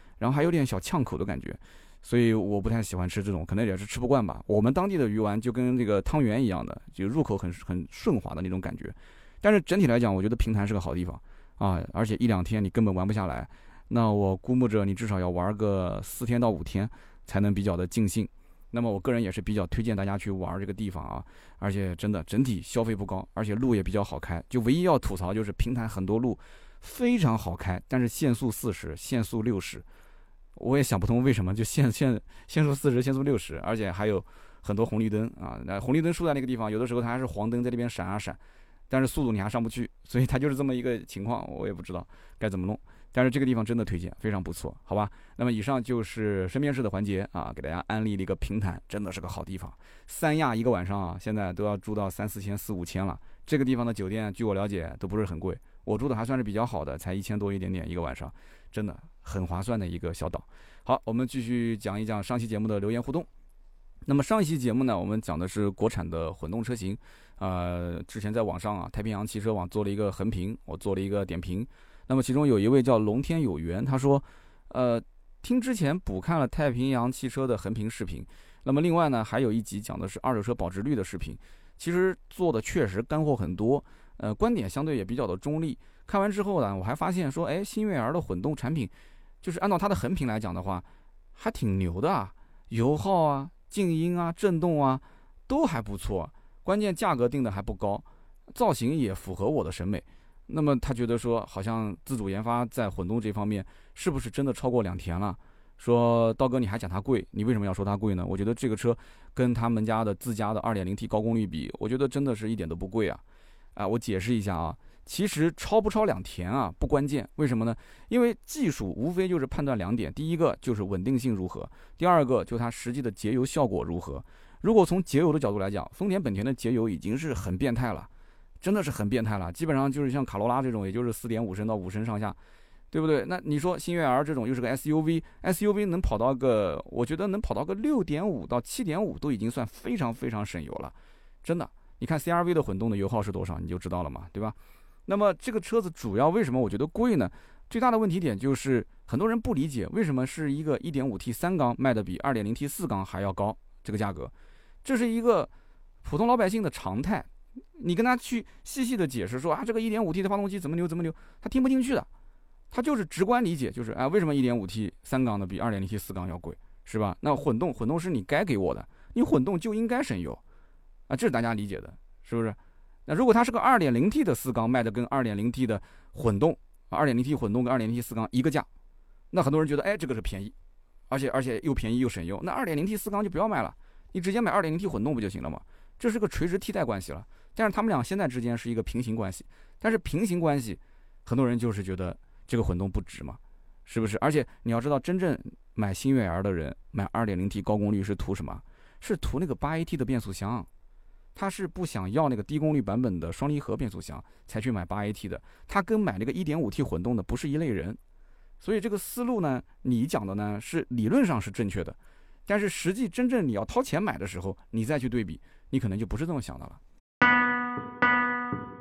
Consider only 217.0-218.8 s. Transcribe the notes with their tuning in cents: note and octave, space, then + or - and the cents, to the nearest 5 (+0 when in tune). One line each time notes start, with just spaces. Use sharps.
B3 -15
B3 -15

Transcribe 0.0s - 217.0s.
然后还有点小呛口的感觉，所以我不太喜欢吃这种，可能也是吃不惯吧。我们当地的鱼丸就跟这个汤圆一样的，就入口很很顺滑的那种感觉。但是整体来讲，我觉得平潭是个好地方啊，而且一两天你根本玩不下来。那我估摸着你至少要玩个四天到五天才能比较的尽兴。那么我个人也是比较推荐大家去玩这个地方啊，而且真的整体消费不高，而且路也比较好开。就唯一要吐槽就是平潭很多路。非常好开，但是限速四十，限速六十，我也想不通为什么就限 限限速四十，限速六十，而且还有很多红绿灯啊，那红绿灯竖在那个地方，有的时候它还是黄灯在那边闪啊闪，但是速度你还上不去， 所以它就是这么一个情况，我也不知道该怎么弄。但是这个地方真的推荐，非常不错，好吧？那么以上就是身边事的环节啊，给大家安利了一个平潭，真的是个好地方。三亚一个晚上啊，现在都要住到三四千、四五千了。这个地方的酒店，据我了解都不是很贵。我住的还算是比较好的，才一千多一点点一个晚上，真的很划算的一个小岛。好，我们继续讲一讲上期节目的留言互动。那么上一期节目呢，我们讲的是国产的混动车型，呃，之前在网上啊，太平洋汽车网做了一个横评，我做了一个点评。那么其中有一位叫龙天有缘，他说，呃，听之前补看了太平洋汽车的横评视频，那么另外呢，还有一集讲的是二手车保值率的视频，其实做的确实干货很多。呃，观点相对也比较的中立。看完之后呢，我还发现说，哎，新悦儿的混动产品，就是按照它的横屏来讲的话，还挺牛的啊，油耗啊、静音啊、震动啊，都还不错。关键价格定的还不高，造型也符合我的审美。那么他觉得说，好像自主研发在混动这方面是不是真的超过两田了？说刀哥你还讲它贵，你为什么要说它贵呢？我觉得这个车 跟他们家的自家的 2.0T 高功率比，我觉得真的是一点都不贵啊。啊，我解释一下啊，其实超不超两田啊不关键，为什么呢？因为技术无非就是判断两点，第一个就是稳定性如何，第二个就它实际的节油效果如何。如果从节油的角度来讲，丰田、本田的节油已经是很变态了，真的是很变态了，基本上就是像卡罗拉这种，也就是四点五升到五升上下。对不对？那你说星越 R 这种又是个 SUV，SUV 能跑到个，我觉得能跑到个六点五到七点五都已经算非常非常省油了，真的。你看 CRV 的混动的油耗是多少，你就知道了嘛，对吧？那么这个车子主要为什么我觉得贵呢？最大的问题点就是很多人不理解为什么是一个 1.5T 三缸卖的比 2.0T 四缸还要高这个价格，这是一个普通老百姓的常态。你跟他去细细的解释说啊，这个 1.5T 的发动机怎么牛怎么牛，他听不进去的。他就是直观理解，就是哎，为什么 1.5T 三缸的比 2.0T 四缸要贵，是吧？那混动，混动是你该给我的，你混动就应该省油，啊，这是大家理解的，是不是？那如果它是个 2.0T 的四缸卖的跟 2.0T 的 混动，2.0T 混动跟 2.0T 四缸一个价，那很多人觉得哎，这个是便宜，而且而且又便宜又省油，那 2.0T 四缸就不要卖了，你直接买 2.0T 混动不就行了吗？这是个垂直替代关系了。但是他们俩现在之间是一个平行关系，但是平行关系，很多人就是觉得。这个混动不值嘛，是不是？而且你要知道，真正 买星越 L 的人买 2.0T 高功率是图什么？是图那个 8AT 的变速箱，他是不想要那个低功率版本的双离合变速箱才去买 8AT 的。他跟买那个 1.5T 混动的不是一类人，所以这个思路呢，你讲的呢是理论上是正确的，但是实际真正你要掏钱买的时候，你再去对比，你可能就不是这么想的了。